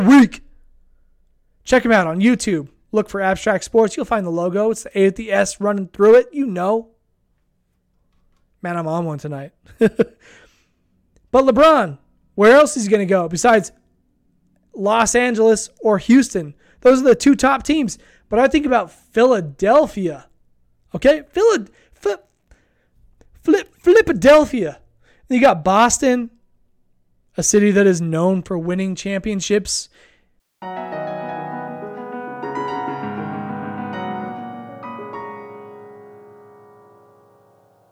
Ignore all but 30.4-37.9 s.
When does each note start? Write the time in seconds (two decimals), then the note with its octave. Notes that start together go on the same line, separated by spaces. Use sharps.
30.62 F#3 F#5 A#5
30.76 B3 E5 G#5
30.92 D#3 D#5 F#5
31.07 F#3 G#5
31.17 B3 F#5
31.29 E5 G#5
31.37 D#3
31.52 B3
31.67 B3
31.82 G#3
31.97 B3
32.12 B3
32.27 C#3
32.43 C#3 A#5
32.55 C#3 B5
32.68 C#3 F#5 A#5
32.88 C#3
33.03 G#2
33.18 D#3
33.33 G#2
33.48 B3
33.63 G#2
33.78 B3
33.93 F#3 F#5 A#5
34.08 G#2
34.23 A#2
34.38 A#2
34.53 A#2
34.69 C#4
34.83 A#2 B5 D#6
34.98 G#3
35.13 G#3 A#5 C#6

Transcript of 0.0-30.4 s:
weak. Check them out on YouTube. Look for Abstract Sports. You'll find the logo. It's the A with the S running through it. You know. Man, I'm on one tonight. but LeBron, where else is he going to go besides Los Angeles or Houston? Those are the two top teams. But I think about Philadelphia. Okay? Flip, Flip, Philadelphia. You got Boston. A city that is known for winning championships.